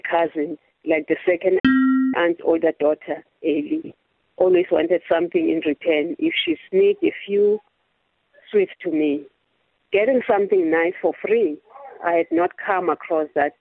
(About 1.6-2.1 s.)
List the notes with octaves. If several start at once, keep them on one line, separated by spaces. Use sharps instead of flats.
C4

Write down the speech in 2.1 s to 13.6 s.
aunt older daughter, Ellie, always wanted something in return if she sneaked a few sweets to me. Getting something nice for free, I had not come across that